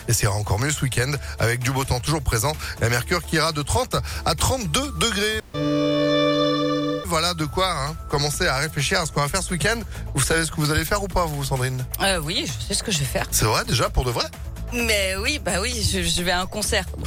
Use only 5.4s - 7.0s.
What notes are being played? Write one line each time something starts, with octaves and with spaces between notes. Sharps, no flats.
D3 B4 D5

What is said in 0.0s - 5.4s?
Et c'est encore mieux ce week-end avec du beau temps toujours présent. La mercure qui ira de 30 à 32 degrés.